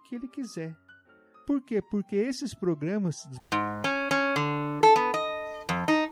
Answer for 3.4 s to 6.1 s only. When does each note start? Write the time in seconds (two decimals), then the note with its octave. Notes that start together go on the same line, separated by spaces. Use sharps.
3.52 G#2
3.84 C#4
4.11 C#4
4.36 D3
4.83 A4
4.96 B3
5.14 D#5
5.69 F2
5.88 D#4